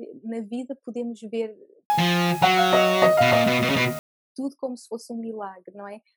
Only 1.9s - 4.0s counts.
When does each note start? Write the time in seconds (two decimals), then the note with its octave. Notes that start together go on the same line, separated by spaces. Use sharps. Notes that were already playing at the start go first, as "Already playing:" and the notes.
Already playing: G#5
1.98 F3
2.42 F#3 F#5
2.57 F5
2.73 D#5
3.02 D#5
3.17 B2 F5
3.32 A#2 D#5
3.47 B2
3.62 B2
3.70 C#3
3.76 B2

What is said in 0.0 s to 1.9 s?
na vida podemos ver